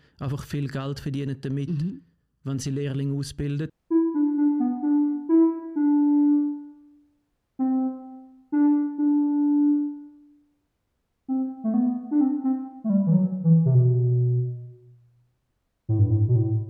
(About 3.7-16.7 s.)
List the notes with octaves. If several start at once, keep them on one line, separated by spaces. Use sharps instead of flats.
E4
D4
D4
B3
D4
E4
D4
C4
D4
D4
C4
A3
B3
D4
C4
C4
A3
G3
E3
F#3
E3
C3
B2
A2
G2
A2
B2
A2